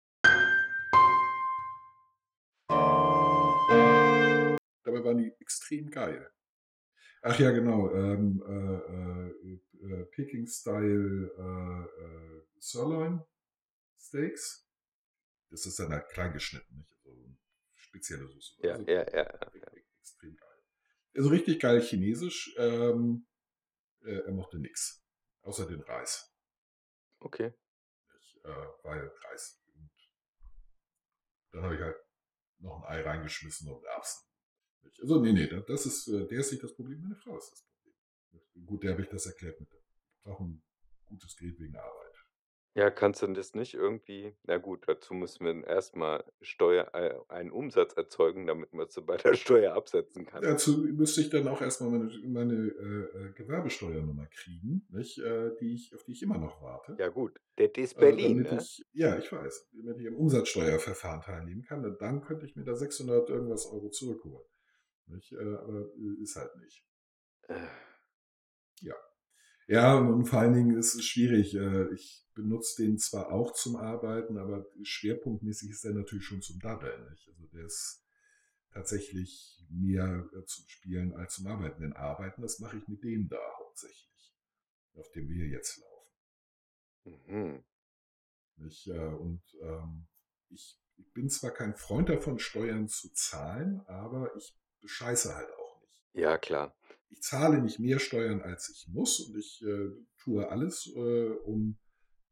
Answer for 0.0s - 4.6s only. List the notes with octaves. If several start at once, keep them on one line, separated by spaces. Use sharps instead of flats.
G6
C6
D#2 D3 E3 C6
D3 A#3 A4 C5